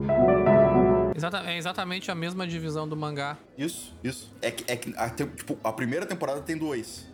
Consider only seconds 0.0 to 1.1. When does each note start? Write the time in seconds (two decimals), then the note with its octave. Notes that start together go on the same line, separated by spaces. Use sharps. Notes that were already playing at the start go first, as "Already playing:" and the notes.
Already playing: C#2
0.09 E5
0.18 B2 F#3
0.28 D5
0.46 C#2 E5
0.74 B2 F#3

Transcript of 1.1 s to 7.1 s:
Exata- é exatamente a mesma divisão do mangá. Isso, isso. É que, é que a, tipo, a primeira temporada tem dois.